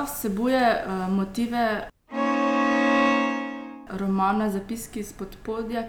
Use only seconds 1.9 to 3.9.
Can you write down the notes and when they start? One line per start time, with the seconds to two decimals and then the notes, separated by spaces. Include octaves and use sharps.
2.11 A#3 C#4 D#4 C5 C#5